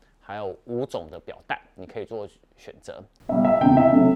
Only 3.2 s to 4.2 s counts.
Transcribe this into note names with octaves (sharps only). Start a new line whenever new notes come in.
B2 G3 E5
E5
E2 C3 E3 G5
E5
C3 F#3 A3